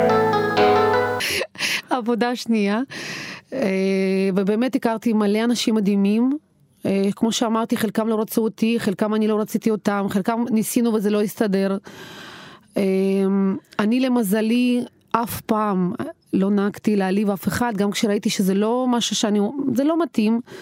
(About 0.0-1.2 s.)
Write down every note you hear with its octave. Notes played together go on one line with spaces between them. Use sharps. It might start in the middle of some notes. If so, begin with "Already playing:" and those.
Already playing: A2 E3 B3
A4
G#4
G#2 G#3 B3
A4
B4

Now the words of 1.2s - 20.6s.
עבודה שנייה, אה, ובאמת הכרתי מלא אנשים מדהימים. אה, כמו שאמרתי, חלקם לא רצו אותי, חלקם אני לא רציתי אותם, חלקם ניסינו וזה לא הסתדר. אני למזלי אף פעם לא נהגתי להעליב אף אחד, גם כשראיתי שזה לא משהו שאני, זה לא מתאים,